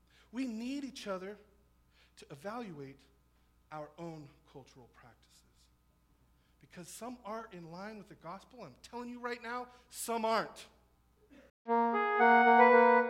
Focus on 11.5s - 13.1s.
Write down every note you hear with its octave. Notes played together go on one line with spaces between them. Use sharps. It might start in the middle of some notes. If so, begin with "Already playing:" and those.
A#3
G#4
A#3 F#5
A#3
B4
A#3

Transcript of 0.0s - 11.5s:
We need each other to evaluate our own cultural practices. Because some are in line with the gospel. I'm telling you right now, some aren't.